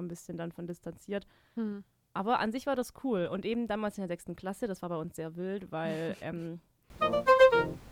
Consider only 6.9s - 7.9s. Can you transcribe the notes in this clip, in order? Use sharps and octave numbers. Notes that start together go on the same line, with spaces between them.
A2 F3 A#3 D#5
D5
C5
C5
F2 C3 D#3 A#4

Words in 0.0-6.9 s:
ein bisschen dann von distanziert. Mhm. Aber an sich war das cool. Und eben damals in der sechsten Klasse, das war bei uns sehr wild, weil ähm,